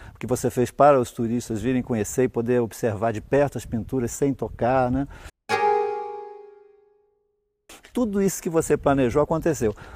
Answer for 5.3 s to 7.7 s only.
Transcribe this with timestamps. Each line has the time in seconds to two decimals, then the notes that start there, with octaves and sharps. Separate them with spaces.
5.49 G4 G#4 A#4 C#5 G#5